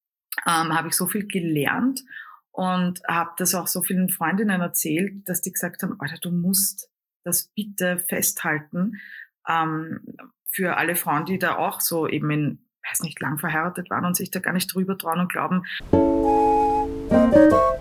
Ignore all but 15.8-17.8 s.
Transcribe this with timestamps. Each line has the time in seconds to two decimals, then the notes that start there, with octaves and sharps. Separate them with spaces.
15.93 C#4 E4 A4
16.24 G#5
17.11 A#3 C4 D#5
17.32 D#4 C#5 D5
17.51 C5 E5 C#6